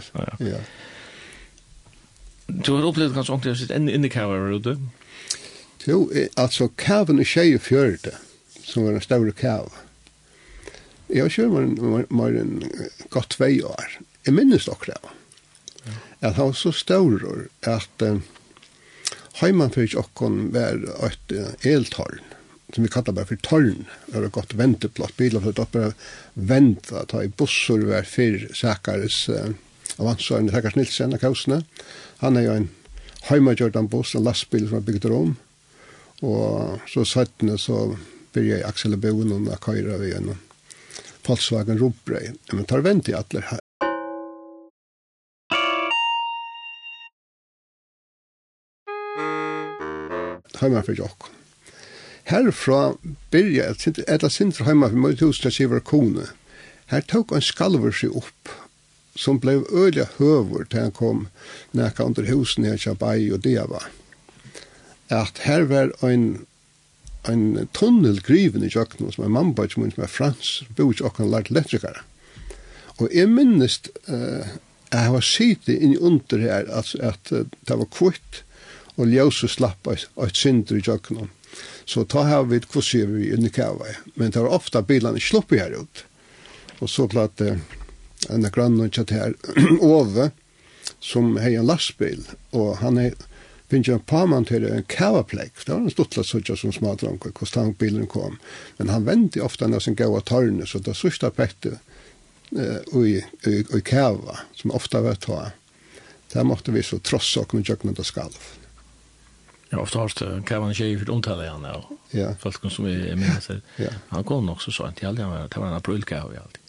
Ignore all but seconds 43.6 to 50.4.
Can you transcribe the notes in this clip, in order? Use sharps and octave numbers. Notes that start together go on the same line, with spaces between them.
E4 C5 C#5 G#5 C6
E4 F4 C#5 D5
A#5
G#4
D#3
D#2
F2 A2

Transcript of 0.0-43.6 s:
Ja. ja Du har upplevt kanske också att sitta in i kavan runt. Jo, alltså kavan är tjej fjörde som var en stor kav. Jag har kört mer än gott två år. Jag minns dock det. Att han var så stor att Heimanfyrir okkon var et eltorn, som vi kallar bare for torn, var et godt venteplott, bilar var oppe bare venta, ta i bussur var fyrir sakaris uh, avansvarende Sakaris Nilsen av kausene. Han er jo en heimagjordan buss, en lastbil som var bygd rom, og så sattene så byrja jeg Axel og Boen og Køyra vi en Volkswagen Rubrei, men tar vent i atler